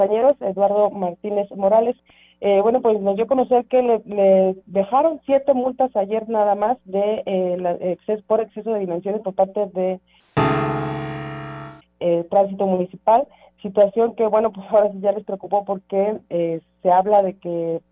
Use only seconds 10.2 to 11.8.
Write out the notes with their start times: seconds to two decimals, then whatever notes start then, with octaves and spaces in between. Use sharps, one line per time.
10.37 G#1 C#2 A3 G#4 A5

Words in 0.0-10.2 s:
Cañeros, Eduardo Martínez Morales, eh, bueno, pues nos dio a conocer que le, dejaron siete multas ayer nada más de eh, por exceso de dimensiones por parte de